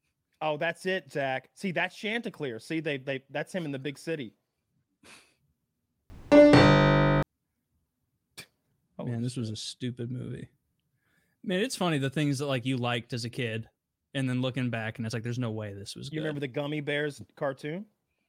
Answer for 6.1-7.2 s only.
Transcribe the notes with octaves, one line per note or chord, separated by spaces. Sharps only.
D4
G1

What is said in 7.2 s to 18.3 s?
Oh, Man, this was a stupid movie. Man, it's funny the things that like you liked as a kid, and then looking back, and it's like there's no way this was. You good. remember the Gummi Bears cartoon?